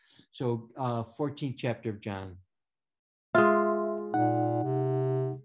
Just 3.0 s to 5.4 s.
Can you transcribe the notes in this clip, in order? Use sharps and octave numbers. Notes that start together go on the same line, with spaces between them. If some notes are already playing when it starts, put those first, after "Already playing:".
G#3 F4 E5
A#2 D#4 F#5
C3